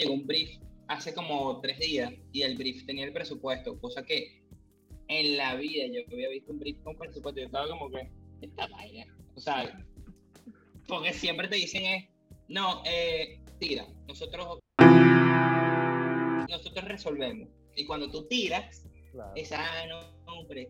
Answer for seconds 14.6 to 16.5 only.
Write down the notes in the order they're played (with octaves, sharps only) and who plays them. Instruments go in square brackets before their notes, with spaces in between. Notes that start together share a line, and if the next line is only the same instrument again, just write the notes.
[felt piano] C3 E3 F3